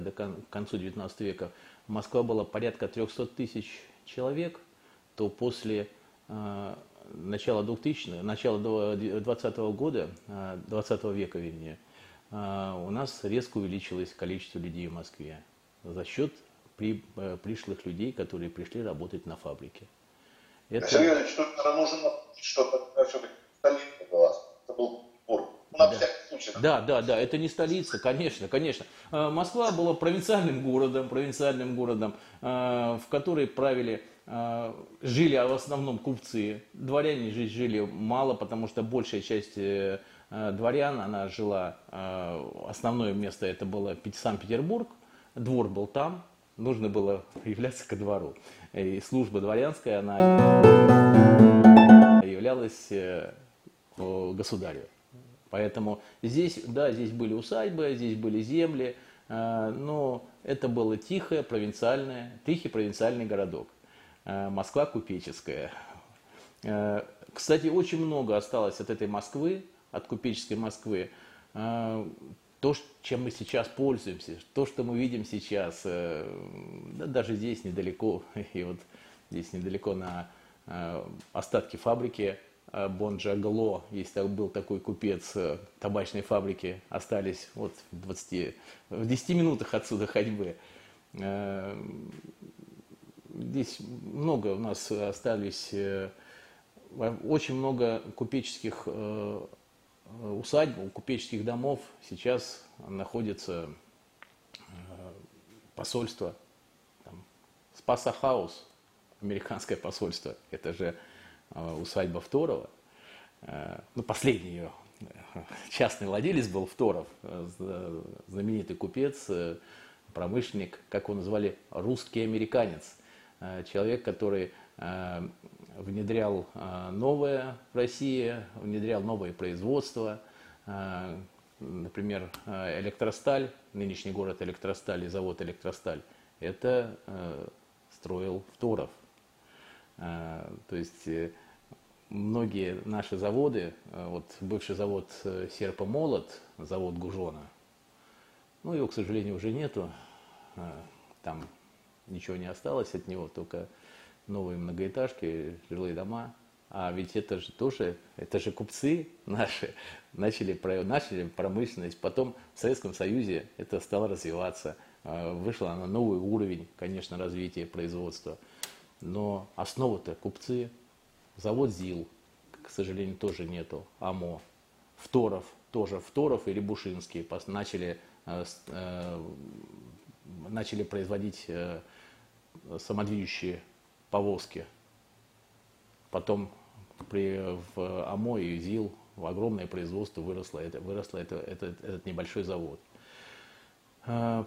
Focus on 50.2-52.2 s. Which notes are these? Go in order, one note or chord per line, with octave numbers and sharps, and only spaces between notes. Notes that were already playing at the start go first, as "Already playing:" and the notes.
Already playing: F#3 F#4
B2
B2 A4
B2
A2
A3
A3 F#5
A5
A3 F#5
F#5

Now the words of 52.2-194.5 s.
являлась государю. Поэтому здесь, да, здесь были усадьбы, здесь были земли, э, но это было тихое провинциальное, тихий провинциальный городок. Э, Москва купеческая. Э, кстати, очень много осталось от этой Москвы, от купеческой Москвы. То, чем мы сейчас пользуемся, то, что мы видим сейчас, да, даже здесь недалеко, и вот здесь недалеко на остатки фабрики Э, Бонджагло, есть был такой купец э, табачной фабрики, остались вот в, 20, в 10 минутах отсюда ходьбы. Э, здесь много у нас остались очень много купеческих усадьб, купеческих домов сейчас находится посольство, там, Спаса Хаус, американское посольство, это же усадьба Второго, ну, последний ее частный владелец был Второв, знаменитый купец, промышленник, как его называли, русский американец. Э, человек, который э, внедрял э, новое в России, внедрял новое производство, например, электросталь, нынешний город электросталь и завод электросталь, это строил Второв. То есть многие наши заводы, вот бывший завод Серпомолот, завод Гужона, ну его, к сожалению, уже нету, там ничего не осталось от него, только новые многоэтажки, жилые дома. А ведь это же тоже, это же купцы наши начали, начали промышленность, потом в Советском Союзе это стало развиваться, а, вышло на новый уровень, конечно, развития производства. Но основа-то купцы, завод ЗИЛ, к сожалению, тоже нету, АМО, Второв, тоже Второв и Рябушинский начали, э, э, начали производить э, повозки. Потом при, в АМО и ЗИЛ в огромное производство выросло, это, выросло это, это, этот небольшой завод. А,